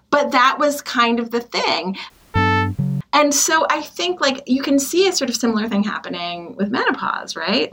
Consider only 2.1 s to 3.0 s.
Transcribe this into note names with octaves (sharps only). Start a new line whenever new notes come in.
G2 F#3 B3 D4 A4
C#3 F#3